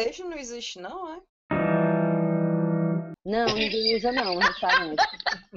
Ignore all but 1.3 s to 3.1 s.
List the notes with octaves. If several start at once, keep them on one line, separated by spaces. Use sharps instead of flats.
E3 F3 G3 D#4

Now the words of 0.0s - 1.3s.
bandejas não existem, não, é?